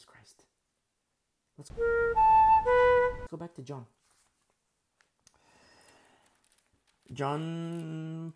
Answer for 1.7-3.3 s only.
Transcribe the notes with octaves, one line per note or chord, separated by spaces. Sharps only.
A#4
A5
B4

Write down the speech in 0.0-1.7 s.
Christ. Let's